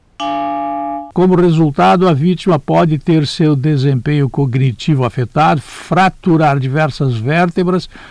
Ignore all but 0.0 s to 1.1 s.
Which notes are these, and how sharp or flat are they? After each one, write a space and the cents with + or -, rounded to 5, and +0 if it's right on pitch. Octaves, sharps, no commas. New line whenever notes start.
D4 +0 F5 -25 G#5 +0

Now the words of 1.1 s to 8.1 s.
Como resultado, a vítima pode ter seu desempenho cognitivo afetado, fraturar diversas vértebras,